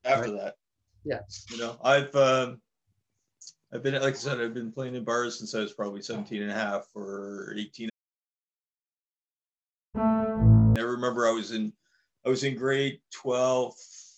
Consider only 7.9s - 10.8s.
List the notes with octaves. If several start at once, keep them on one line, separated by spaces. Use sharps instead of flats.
A3
A1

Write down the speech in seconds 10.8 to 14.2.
I remember I was in I was in grade 12